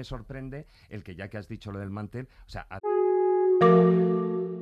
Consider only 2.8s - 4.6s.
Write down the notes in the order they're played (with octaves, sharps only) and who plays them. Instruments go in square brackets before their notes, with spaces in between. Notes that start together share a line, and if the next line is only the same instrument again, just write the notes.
[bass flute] F#4 [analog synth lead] G#4
[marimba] F3 A#4 D6 [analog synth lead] A3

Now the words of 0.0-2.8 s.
sorprende el que ya que has dicho lo del mantel, o sea, a